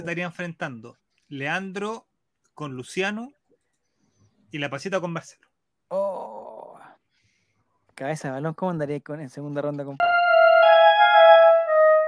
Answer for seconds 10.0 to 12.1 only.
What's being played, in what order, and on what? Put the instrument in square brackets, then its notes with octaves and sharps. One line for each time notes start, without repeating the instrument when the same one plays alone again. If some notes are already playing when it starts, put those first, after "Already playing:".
Already playing: [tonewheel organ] F5
[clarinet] E5
[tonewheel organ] G#5
[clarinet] F5
E5
D#5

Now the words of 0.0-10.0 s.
estaría enfrentando Leandro con Luciano y la pasita con Marcelo. Oh. Cabeza de balón, ¿cómo andarías con, en segunda ronda con